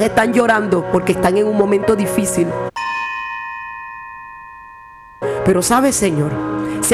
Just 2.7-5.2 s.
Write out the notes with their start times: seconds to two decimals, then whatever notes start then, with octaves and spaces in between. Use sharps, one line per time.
2.76 A#5 C6 A6 A#6 D#7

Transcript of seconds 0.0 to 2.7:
están llorando porque están en un momento difícil.